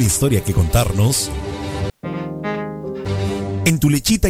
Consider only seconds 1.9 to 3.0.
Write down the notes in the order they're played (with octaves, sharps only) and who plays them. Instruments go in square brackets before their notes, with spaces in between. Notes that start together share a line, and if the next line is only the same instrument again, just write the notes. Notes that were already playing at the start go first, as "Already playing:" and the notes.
[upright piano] D#2 D#3 G3 C4 [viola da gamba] F3
[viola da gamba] G#3
[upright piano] G3 C4 G4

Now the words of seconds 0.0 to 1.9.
historia que contarnos.